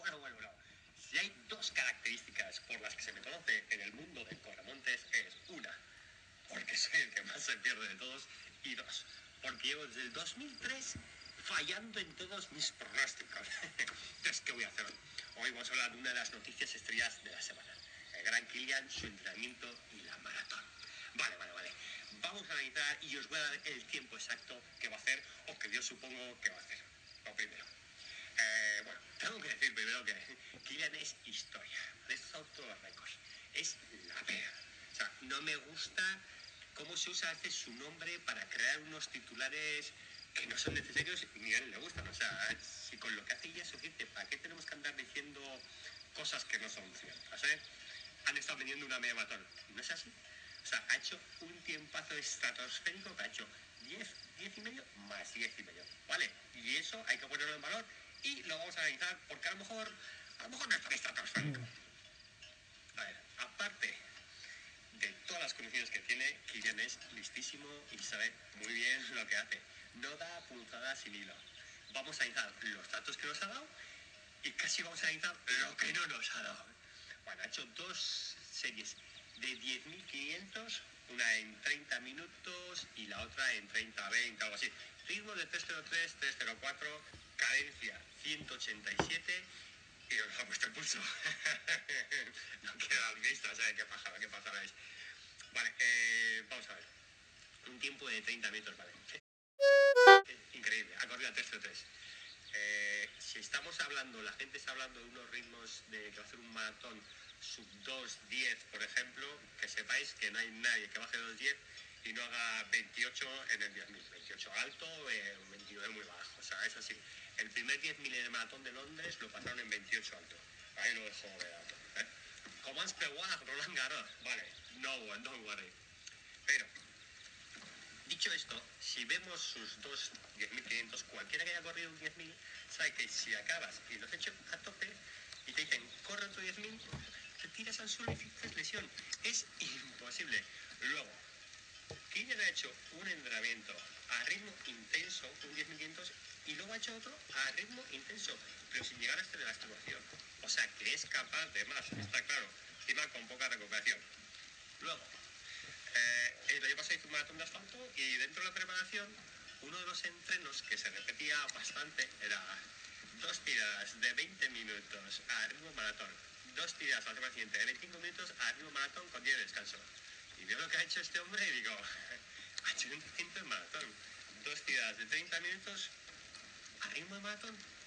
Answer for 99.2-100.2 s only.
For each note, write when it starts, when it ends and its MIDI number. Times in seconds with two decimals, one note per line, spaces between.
99.60 99.92 73
99.95 100.15 71
100.07 100.16 67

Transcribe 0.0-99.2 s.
Bueno, bueno, bueno. Si hay dos características por las que se me conoce en el mundo del corremontes es una, porque soy el que más se pierde de todos, y dos, porque llevo desde el 2003 fallando en todos mis pronósticos. Entonces, ¿qué voy a hacer hoy? Hoy vamos a hablar de una de las noticias estrellas de la semana. El gran Kilian, su entrenamiento y la maratón. Vale, vale, vale. Vamos a analizar y os voy a dar el tiempo exacto que va a hacer o que yo supongo que va a hacer. Lo primero. Eh, bueno, tengo que decir primero que Kilian es historia. Es todos los récords. Es la pega. O sea, no me gusta cómo se usa a veces su nombre para crear unos titulares que no son necesarios ni a él le gustan. O sea, si con lo que hace ya es suficiente, ¿para qué tenemos que andar diciendo cosas que no son ciertas? ¿eh? Han estado vendiendo una media maratón. ¿No es así? O sea, ha hecho un tiempazo estratosférico que ha hecho 10, 10 y medio más 10 y medio. ¿Vale? Y eso hay que ponerlo en valor y lo vamos a analizar porque a lo mejor, a lo mejor no es tan estratosférico. A ver, aparte las condiciones que tiene, Kilian es listísimo y sabe muy bien lo que hace. No da punzadas sin hilo. vamos a analizar los datos que nos ha dado y casi vamos a analizar lo que no nos ha dado. Bueno, ha hecho dos series de 10.500, una en 30 minutos y la otra en 30-20, algo así. Ritmo de 303, 304, cadencia 187 y nos ha puesto el pulso. no quiero dar vista, ¿sabes qué pasará? ¿Qué pasará? Vale, eh, vamos a ver. Un tiempo de 30 minutos, vale.